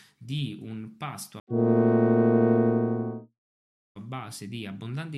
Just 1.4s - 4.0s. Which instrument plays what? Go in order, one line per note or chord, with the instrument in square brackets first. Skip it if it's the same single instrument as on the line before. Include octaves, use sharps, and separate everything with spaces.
[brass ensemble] A#2 A3 A#3 C4 D#4 F#4